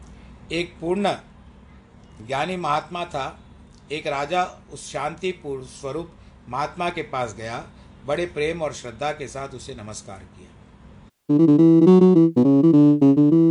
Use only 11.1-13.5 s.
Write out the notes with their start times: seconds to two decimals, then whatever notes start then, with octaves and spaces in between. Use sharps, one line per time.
11.29 D3
11.39 E3
11.47 D3
11.58 E3
11.81 E3
11.87 F#3
12.01 F#3
12.15 E3
12.37 B2
12.44 C#3
12.63 E3
12.73 D3
13.02 C#3
13.17 D3
13.31 E3